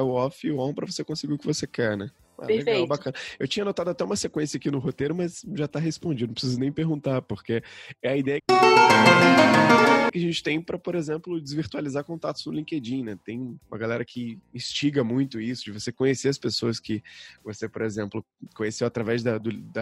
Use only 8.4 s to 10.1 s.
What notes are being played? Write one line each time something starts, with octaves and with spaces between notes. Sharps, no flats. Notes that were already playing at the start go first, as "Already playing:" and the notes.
F#4
A4
A#4
A2 C5
F3 C5
C4 F4
A2 D#4
D#3
A#3 A#4
A4
C#4 A#4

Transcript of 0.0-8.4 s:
o off e o on para você conseguir o que você quer, né? Ah, legal, bacana. Eu tinha anotado até uma sequência aqui no roteiro, mas já está respondido, não preciso nem perguntar, porque é a ideia